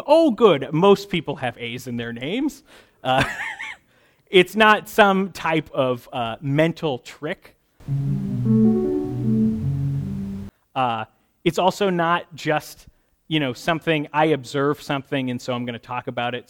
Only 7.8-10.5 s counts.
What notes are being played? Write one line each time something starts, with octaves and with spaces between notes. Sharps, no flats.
C#3
G3
B2
A3
F#4
D4
B2
A3
F#2
C#3
F#2
G3
F#2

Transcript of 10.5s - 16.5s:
Uh, it's also not just, you know, something I observe something and so I'm going to talk about it.